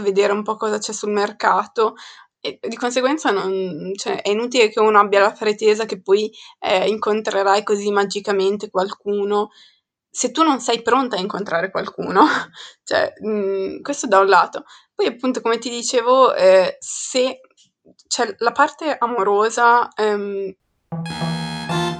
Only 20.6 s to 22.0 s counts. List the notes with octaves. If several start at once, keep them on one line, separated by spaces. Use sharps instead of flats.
E3
D#2 G#5
E3
D#2 E3 F4 A5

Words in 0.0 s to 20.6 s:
vedere un po' cosa c'è sul mercato e di conseguenza non cioè è inutile che uno abbia la pretesa che poi, ehm, incontrerai così magicamente qualcuno, se tu non sei pronta a incontrare qualcuno. Cioè, mhmm, questo da un lato. Poi appunto come ti dicevo, ehm, se cioè la parte amorosa, ehm,